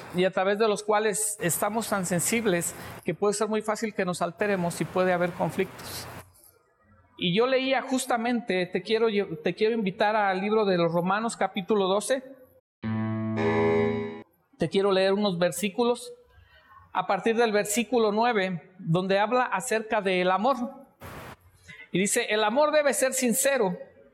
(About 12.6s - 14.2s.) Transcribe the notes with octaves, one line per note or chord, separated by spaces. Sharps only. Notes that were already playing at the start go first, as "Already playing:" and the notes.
A2
E2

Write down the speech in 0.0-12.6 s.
y a través de los cuales estamos tan sensibles que puede ser muy fácil que nos alteremos y puede haber conflictos. Y yo leía justamente, te quiero, te quiero invitar al libro de los Romanos capítulo 12,